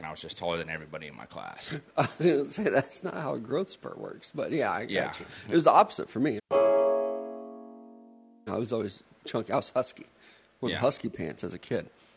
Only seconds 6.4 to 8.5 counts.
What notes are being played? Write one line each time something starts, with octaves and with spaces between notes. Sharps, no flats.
A#3 C#4 E4 G#4